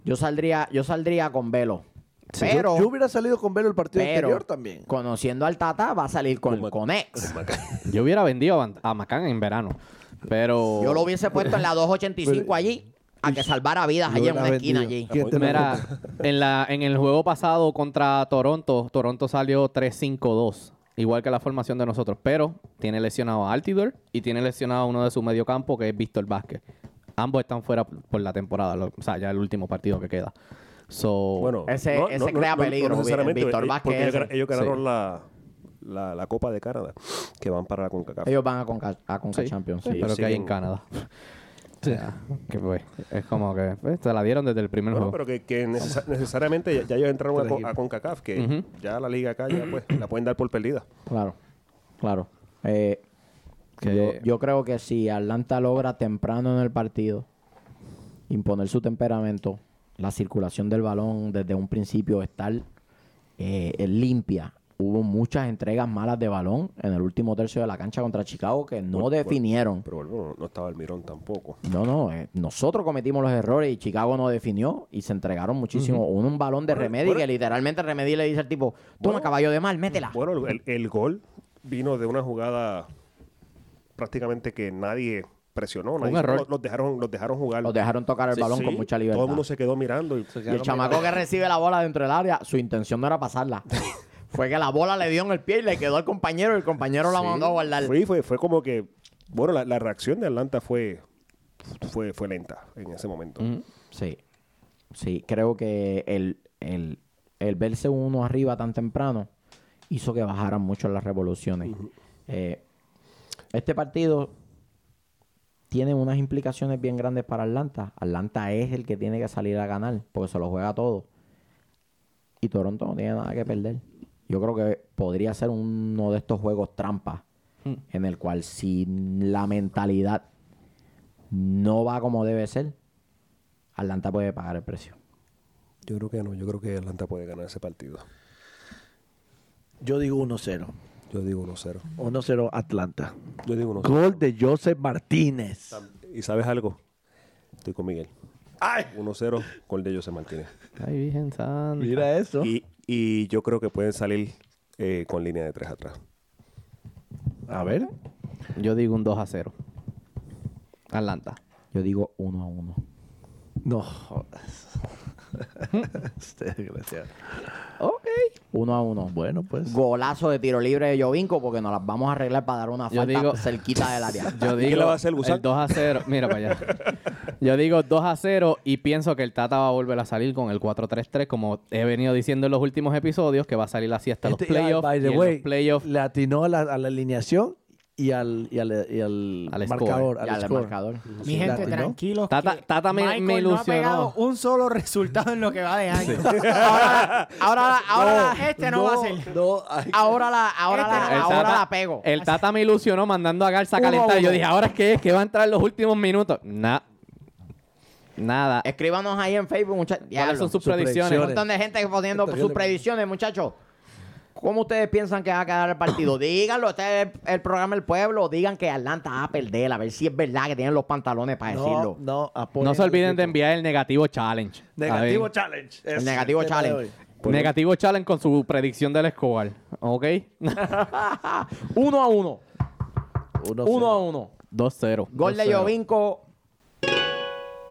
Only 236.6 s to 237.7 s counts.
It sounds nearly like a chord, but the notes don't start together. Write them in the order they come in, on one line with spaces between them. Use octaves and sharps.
C#5 G#5 B4 F#5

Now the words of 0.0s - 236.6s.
Yo saldría, yo saldría con Velo. Sí, yo- pero, yo, hubiera salido con Velo el partido pero anterior también. conociendo al Tata, va a salir con, Con- con ex. Yo hubiera vendido a, a Macán en verano. Pero. Yo lo hubiese puesto en la 285 allí, a que salvara vidas allí en una esquina allí. En, la, en el juego pasado contra Toronto, Toronto salió 3-5-2. Igual que la formación de nosotros. Pero tiene lesionado a Altidor y tiene lesionado a uno de su medio campo, que es Víctor Vázquez. Ambos están fuera por la temporada. lo- o sea, ya el último partido que queda. So, Bueno, Ese- ese crea peligro, necesariamente, Víctor eh, Vázquez ellos, ellos ganaron Sí. la, la, la Copa de Canadá, que van para la CONCACAF. Ellos van a Conca, a Conca Sí. Champions. Sí, sí. pero que hay en Canadá. O sea, que pues, es como que pues, te la dieron desde el primer Bueno, juego. pero que, que necesa- necesariamente ya, ya ellos entraron a, a CONCACAF, que ya la liga acá ya pues la pueden dar por perdida. Claro, claro. Eh, Que- yo, yo creo que si Atlanta logra temprano en el partido imponer su temperamento, la circulación del balón desde un principio estar eh, limpia. Hubo muchas entregas malas de balón en el último tercio de la cancha contra Chicago que no definieron. Pero bueno, no, no estaba el mirón tampoco. No, no, eh, nosotros cometimos los errores y Chicago no definió y se entregaron muchísimo. Hubo un balón de Bueno, Remedy bueno. que literalmente Remedy le dice al tipo, toma Bueno. caballo de mal, métela. Bueno, el, el gol vino de una jugada prácticamente que nadie presionó. nadie- error. Los, los dejaron, los dejaron jugar. Los dejaron tocar el Sí, balón sí, con mucha libertad. Todo el mundo se quedó mirando. Y, Y el chamaco que recibe la bola dentro del área, su intención no era pasarla. Fue que la bola le dio en el pie y le quedó al compañero y el compañero la mandó a guardar. Fue, fue, fue como que, bueno, la, la reacción de Atlanta fue, fue, fue lenta en ese momento. Ujú. Sí. Sí, creo que el, el, el verse uno arriba tan temprano hizo que bajaran mucho las revoluciones. Eh, este partido tiene unas implicaciones bien grandes para Atlanta. Atlanta es el que tiene que salir a ganar porque se lo juega todo. Y Toronto no tiene nada que perder. Yo creo que podría ser uno de estos juegos trampa en el cual si la mentalidad no va como debe ser, Atlanta puede pagar el precio. Yo creo que no, yo creo que Atlanta puede ganar ese partido. Yo digo 1-0. Yo digo 1-0. 1-0 Atlanta. Yo digo 1-0. Gol de Joseph Martínez. ¿Y sabes algo? Estoy con Miguel. 1-0, gol de José Martínez. Ay, Virgen Santa. Mira eso. Y, y yo creo que pueden salir eh, con línea de 3 atrás. A ver. Yo digo un 2 a 0. Atlanta. Yo digo uno a uno. No jodas. este desgraciado. Ok. Uno a uno. Bueno, pues. Golazo de tiro libre de Jovinko porque nos las vamos a arreglar para dar una Yo falta digo- cerquita del área. Yo ¿Quién digo la va a hacer, Gusán? el 2 a 0. Mira para allá. Yo digo 2 a 0 y pienso que el Tata va a volver a salir con el 4-3-3 como he venido diciendo en los últimos episodios que va a salir así hasta Este- los playoffs. by y the en way, los playoffs le atinó a la, a la alineación y al, y al, y al, Al marcador. Y al al score. marcador. Mi gente, Latino. tranquilos. Tata- Tata me- Michael me no ha ilusionó. pegado un solo resultado en lo que va de año. ahora, ahora, ahora este no, va a ser. No, Ahora la, ahora Este la, no. Ahora Tata- la pego. El Tata me ilusionó mandando a Garza a calentar. Yo dije, ¿ahora es que es? que va a entrar en los últimos minutos? Nah. Nada. Escríbanos ahí en Facebook, muchachos. ¿Cuáles son sus sus predicciones? Un montón de gente poniendo Esto sus predicciones, muchachos. ¿Cómo ustedes piensan que va a quedar el partido? Díganlo, este es el, el programa del pueblo. Digan que Atlanta va a perder, a ver si es verdad que tienen los pantalones para no, decirlo. no, apoyen No se olviden de enviar el negativo challenge. Negativo challenge. El negativo challenge. Negativo challenge con su predicción del Escobar. ¿Ok? uno a uno. Uno, Uno a cero. uno. 2-0. Gol de 2-0. Jovinko.